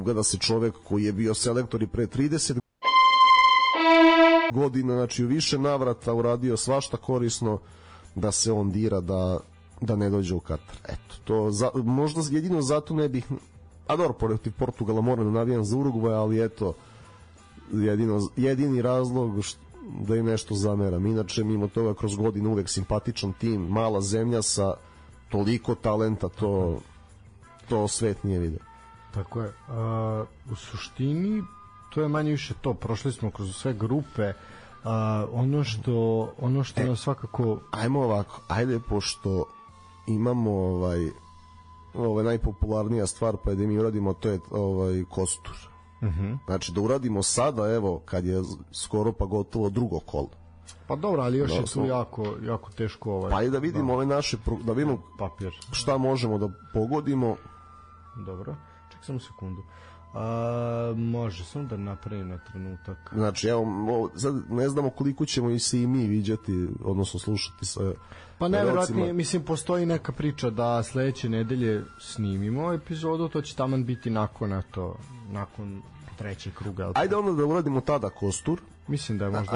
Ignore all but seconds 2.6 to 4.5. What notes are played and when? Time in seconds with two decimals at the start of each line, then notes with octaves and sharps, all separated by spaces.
2.85 C6
3.77 E4